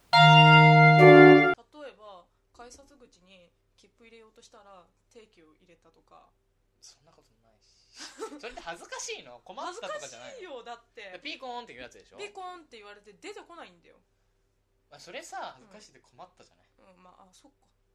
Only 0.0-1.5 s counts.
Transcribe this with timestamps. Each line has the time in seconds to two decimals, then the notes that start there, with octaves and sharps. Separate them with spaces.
0.13 D#3 F5 A#5
0.99 D3 D4 F#4 D5